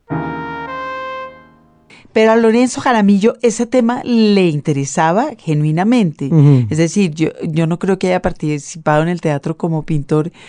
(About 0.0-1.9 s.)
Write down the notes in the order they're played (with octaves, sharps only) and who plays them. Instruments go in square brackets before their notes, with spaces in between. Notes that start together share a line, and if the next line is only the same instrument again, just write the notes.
[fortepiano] D#2 C#3 E3 [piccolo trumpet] A#4
[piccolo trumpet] C5